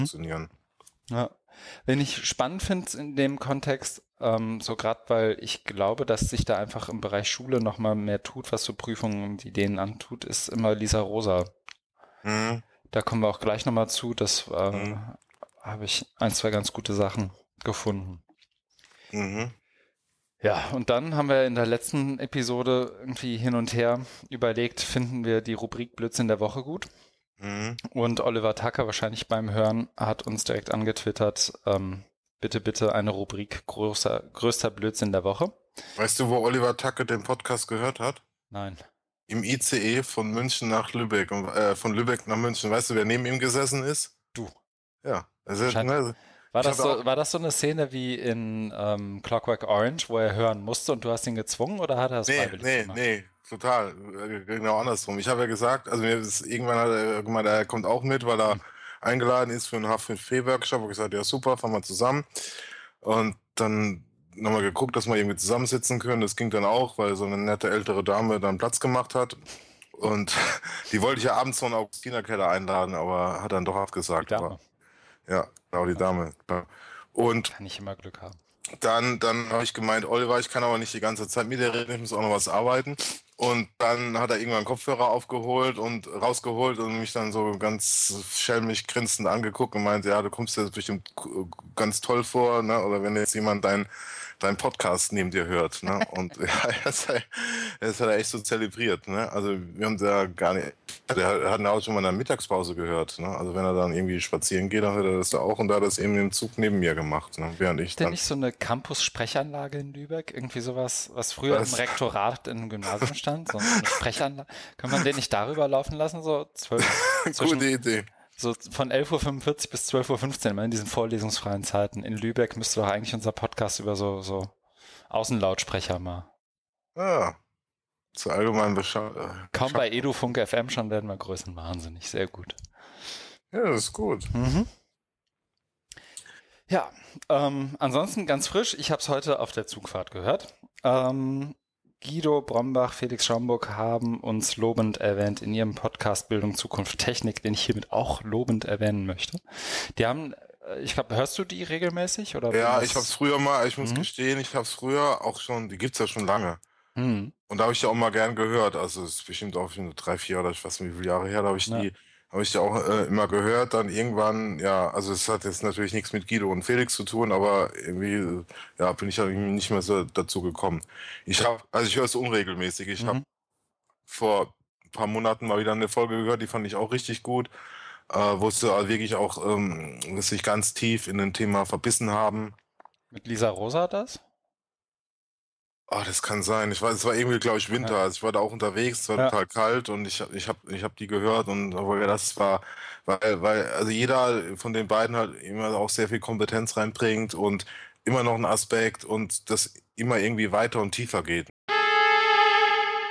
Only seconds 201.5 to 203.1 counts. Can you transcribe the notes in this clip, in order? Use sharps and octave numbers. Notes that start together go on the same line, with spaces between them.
G#4 A4